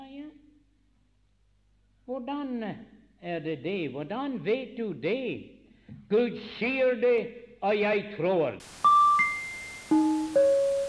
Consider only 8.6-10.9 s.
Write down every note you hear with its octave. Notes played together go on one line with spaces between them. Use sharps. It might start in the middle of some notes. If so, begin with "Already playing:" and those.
D6
C7
D#4
C#5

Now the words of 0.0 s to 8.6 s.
jeg. Hvordan er det det? Hvordan vet du det? Gud sier det, og jeg tror